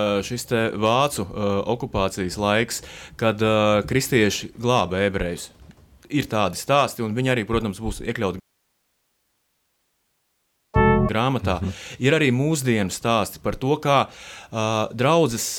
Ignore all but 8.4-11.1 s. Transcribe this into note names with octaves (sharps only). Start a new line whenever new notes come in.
F1 B2 G#3 F#4 A4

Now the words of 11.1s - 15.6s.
grāmatā. Mm -hmm. Ir arī mūsdienu stāsti par to, kā uh, draudzes